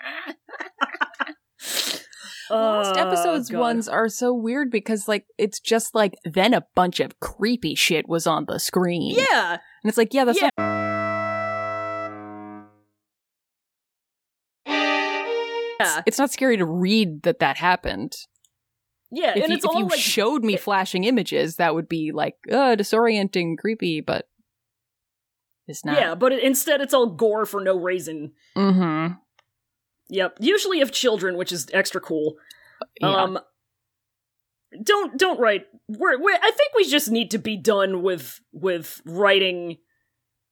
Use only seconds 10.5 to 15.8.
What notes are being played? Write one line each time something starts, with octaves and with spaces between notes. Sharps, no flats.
G#2 E5
D4 G4 G#4 D5 D#5
A#4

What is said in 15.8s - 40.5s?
not it's not scary to read that that happened. yeah, If and you, it's if all you like showed me flashing images, that would be like uh disorienting, creepy, but it's not. yeah, but it, instead it's all gore for no reason. Mm-hmm. Yep, usually of children, which is extra cool. Yeah. Um, don't don't write. We're, we're, I think we just need to be done with with writing